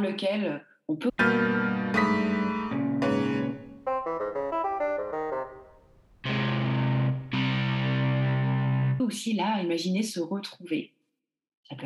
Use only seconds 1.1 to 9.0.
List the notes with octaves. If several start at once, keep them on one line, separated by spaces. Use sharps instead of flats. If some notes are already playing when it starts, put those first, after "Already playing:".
G2 B2 A#3 B4 F6 G6 A6 D#7
G#2 A3 B5 D#6 B6
A#2 C#3
G#2 B4 C#5
C4
E3
G#2
C#3
E4
G4
D4
G#2
D#3
C3
C3 G#3
C3 G3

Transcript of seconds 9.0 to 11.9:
aussi là imaginer se retrouver. Ça peut